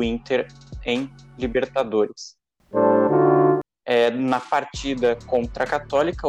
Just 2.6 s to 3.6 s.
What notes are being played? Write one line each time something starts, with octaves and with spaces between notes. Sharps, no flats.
A2 G3 D4 A4 C5
D3 D#4 F4 F#4